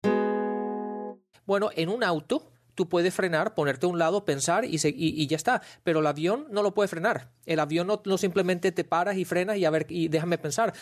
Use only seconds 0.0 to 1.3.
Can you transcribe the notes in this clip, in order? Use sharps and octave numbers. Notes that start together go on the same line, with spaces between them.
G#3 B3 F#4 B4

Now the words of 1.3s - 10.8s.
Bueno, en un auto tú puedes frenar, ponerte a un lado, pensar y, y, ya está. Pero el avión no lo puede frenar. El avión no, simplemente te paras y frenas y a ver, y déjame pensar.